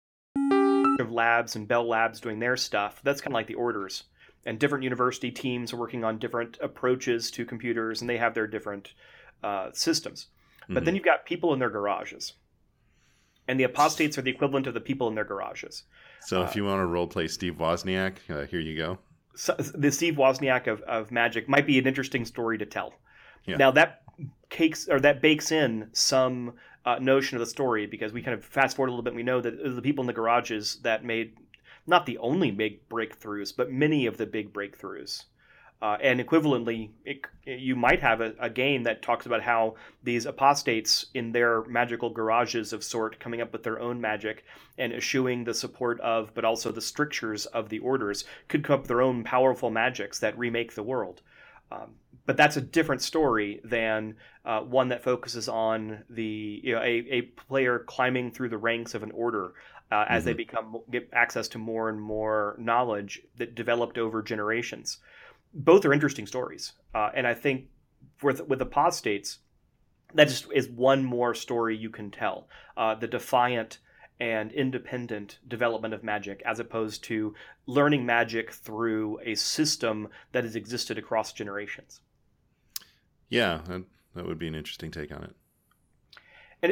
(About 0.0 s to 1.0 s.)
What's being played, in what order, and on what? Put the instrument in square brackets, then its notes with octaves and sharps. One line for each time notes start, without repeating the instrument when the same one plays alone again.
[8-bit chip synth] C#4
[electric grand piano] G4
E6